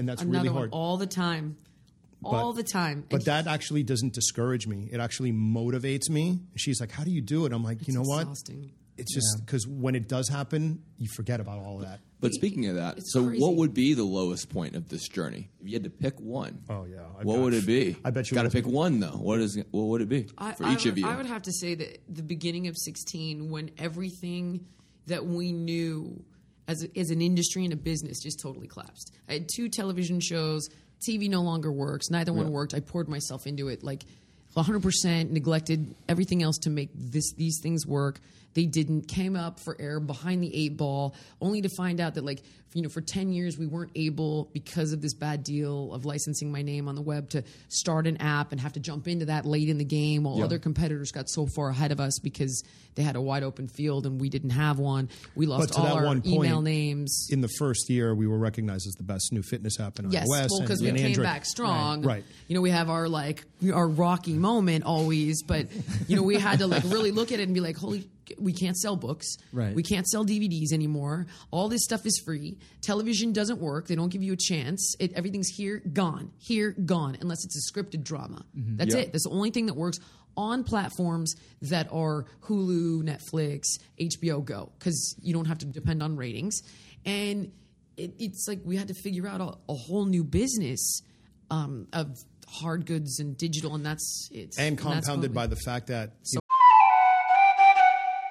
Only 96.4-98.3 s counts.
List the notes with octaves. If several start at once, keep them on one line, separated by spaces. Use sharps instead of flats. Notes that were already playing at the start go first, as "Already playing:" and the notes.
C6
B5
A5
G5
F#5
F#5
G5
G5
G5
F#5